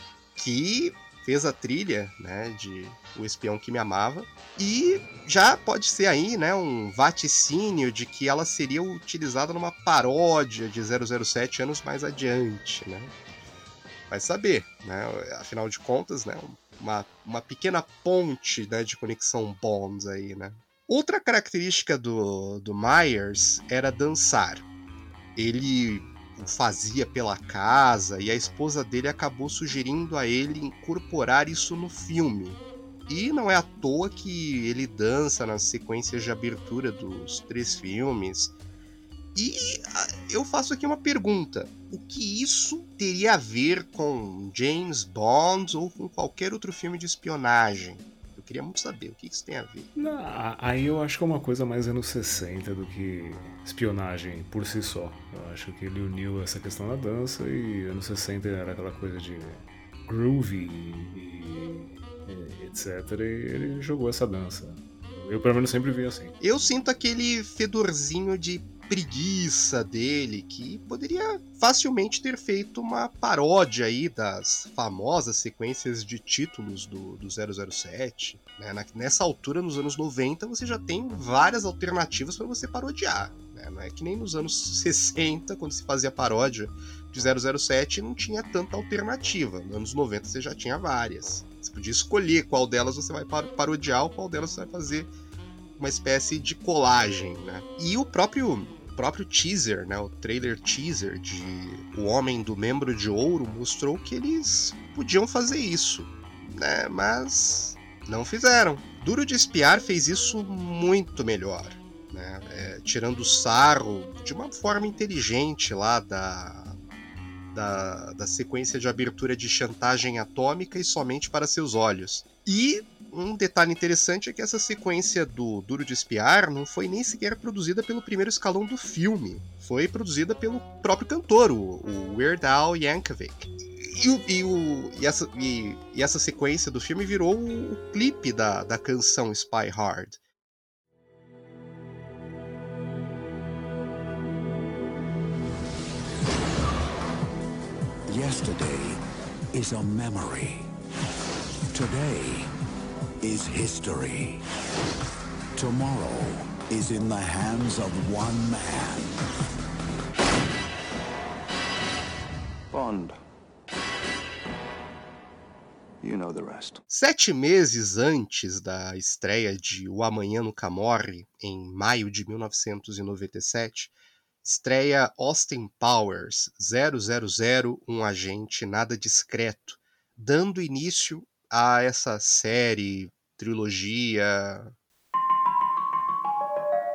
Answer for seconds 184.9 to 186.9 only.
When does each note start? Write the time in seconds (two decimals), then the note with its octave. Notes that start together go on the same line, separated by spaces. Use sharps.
185.14 C6
185.30 C6
185.46 B5
185.61 C6
185.77 C#6
185.93 C6
186.09 C#6
186.25 G#5
186.41 D5
186.57 D5
186.72 F5